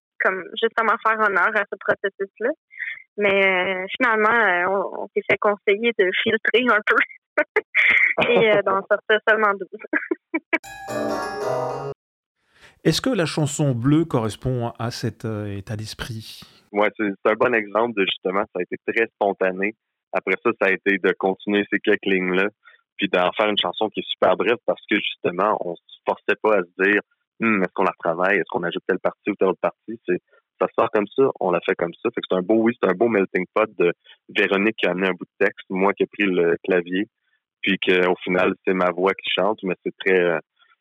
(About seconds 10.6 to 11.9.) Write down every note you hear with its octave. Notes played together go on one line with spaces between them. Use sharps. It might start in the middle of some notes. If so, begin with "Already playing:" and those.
G5 G#5
A1 D4 G5 G#5
F#3 G3 C#4
G#4
C3 D#3 B3
C#3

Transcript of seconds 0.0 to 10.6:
comme justement faire honneur à ce processus-là. Mais euh, finalement, euh, on, on s'est fait conseiller de filtrer un peu et euh, d'en sortir seulement 12.